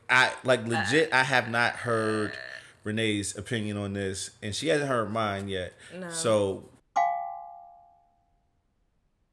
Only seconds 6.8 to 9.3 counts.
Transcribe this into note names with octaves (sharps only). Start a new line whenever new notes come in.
F5 G5 G#5 C6 D6